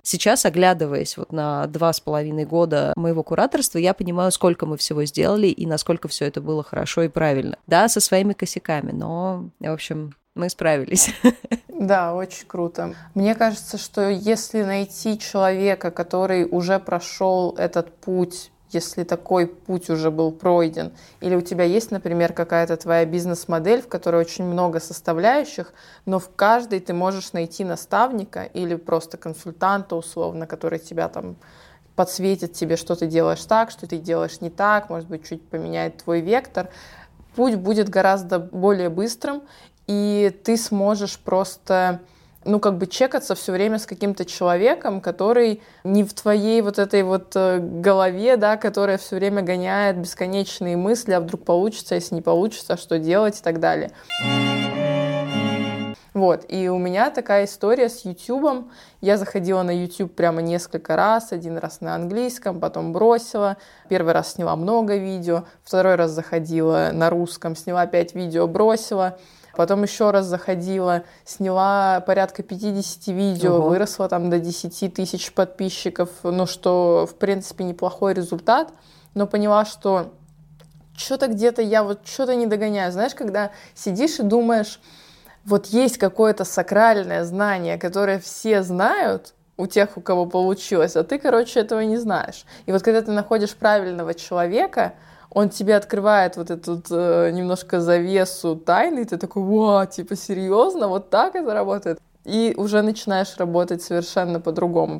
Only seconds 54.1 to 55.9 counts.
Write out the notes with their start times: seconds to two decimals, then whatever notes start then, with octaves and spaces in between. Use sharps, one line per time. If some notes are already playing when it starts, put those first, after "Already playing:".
Already playing: F5
54.20 B2 G#3 C#4
54.74 D3 F#3 C#4 D5
55.28 A2 G#3 C#4 F5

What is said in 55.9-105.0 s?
Вот, и у меня такая история с YouTube. Я заходила на YouTube прямо несколько раз, один раз на английском, потом бросила. Первый раз сняла много видео, второй раз заходила на русском, сняла опять видео, бросила. Потом еще раз заходила, сняла порядка 50 видео, Ого. выросла там до 10 тысяч подписчиков, ну что, в принципе, неплохой результат, но поняла, что что-то где-то я вот что-то не догоняю. Знаешь, когда сидишь и думаешь, вот есть какое-то сакральное знание, которое все знают, у тех, у кого получилось, а ты, короче, этого не знаешь. И вот когда ты находишь правильного человека, он тебе открывает вот эту э, немножко завесу тайны, и ты такой, вау, типа, серьезно, вот так это работает? И уже начинаешь работать совершенно по-другому.